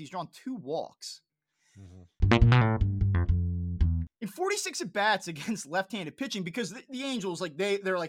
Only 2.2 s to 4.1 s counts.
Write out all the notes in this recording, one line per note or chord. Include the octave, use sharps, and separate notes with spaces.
G2
A#2
A#2
B2
A2
G2
G2
F2
F2
E2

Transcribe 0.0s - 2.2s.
He's drawn two walks. Mhm.